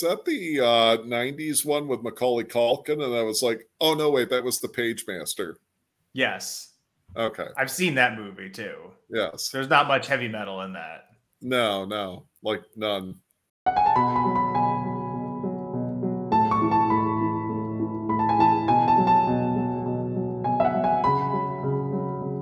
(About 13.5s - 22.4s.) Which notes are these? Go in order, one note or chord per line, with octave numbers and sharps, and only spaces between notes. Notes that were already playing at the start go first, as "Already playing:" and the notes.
F#5
G#5
A5
B2 B5
B5
F#3
B5
B2 G#5
F#3
B2
F#3
B2
F#3
A2 A5
C#6
E3
A5
A2 B5
E3
A2
E3
A2 B5
A5
G#5
E3 A5
B2 G#5
A5
F#3
A5
B2
F#3
B2
F#3
B2 G#5
E5
F#5
F#3
G#5
C#3 B5
F#3
C#3
F#3
C#3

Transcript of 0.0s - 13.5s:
that the uh, '90s one with Macaulay Culkin? And I was like, oh no, wait, that was the Pagemaster. Yes, Okay, I've seen that movie too. yes, There's not much heavy metal in that. no, no, like none.